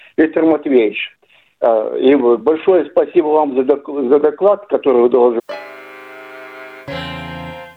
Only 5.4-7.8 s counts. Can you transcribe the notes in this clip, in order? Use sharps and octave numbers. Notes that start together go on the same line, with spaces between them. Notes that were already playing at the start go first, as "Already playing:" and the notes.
G#2 C3 D5 E5 G#5
E2 C#3 F3 A#3 C4 C5 C#5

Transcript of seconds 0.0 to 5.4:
Виктор Матвеевич. А, и большое спасибо вам за, за доклад, который вы доложили.